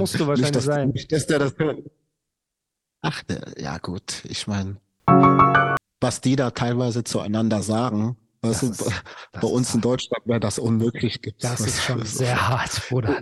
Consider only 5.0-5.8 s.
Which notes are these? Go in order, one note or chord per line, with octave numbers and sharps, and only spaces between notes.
C#3 F#3 C#6 E6
C#6 E6
C#6 E6
D6 F#6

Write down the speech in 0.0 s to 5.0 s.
musst du nicht, wahrscheinlich dass, sein. Nicht, dass der das hört. Ach, der, ja gut, ich meine,